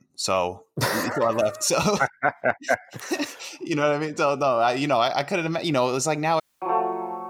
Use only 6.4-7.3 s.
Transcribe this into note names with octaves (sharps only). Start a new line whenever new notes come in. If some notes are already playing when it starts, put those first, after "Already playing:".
F3 F#3 A3